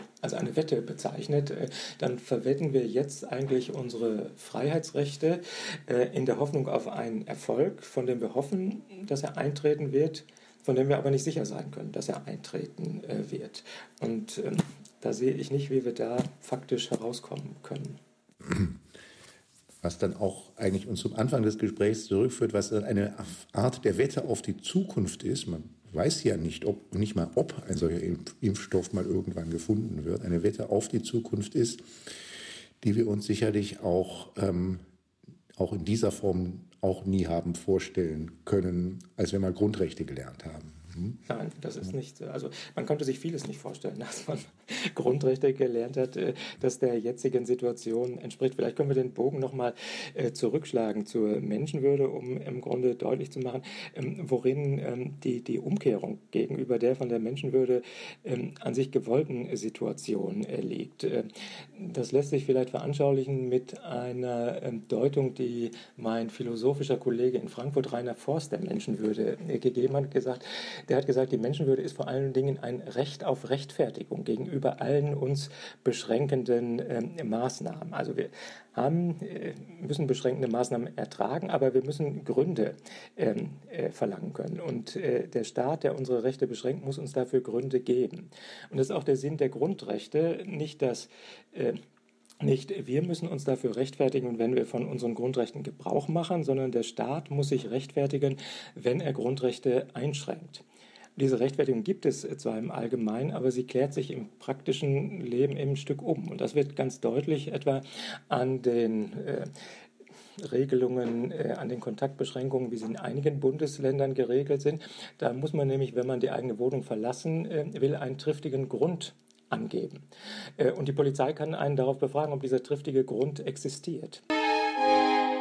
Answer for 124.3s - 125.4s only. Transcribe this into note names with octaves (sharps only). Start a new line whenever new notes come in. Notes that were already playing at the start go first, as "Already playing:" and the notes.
Already playing: D#4 A4
G#5
C4 D#4 G#4 G#5